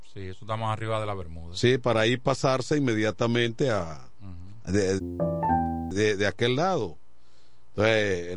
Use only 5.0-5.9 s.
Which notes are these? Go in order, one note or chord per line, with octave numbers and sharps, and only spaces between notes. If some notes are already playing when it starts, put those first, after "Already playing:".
Already playing: F2
E3 D5
A5
E2 G5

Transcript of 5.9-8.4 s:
de- de aquel lado. Entonces,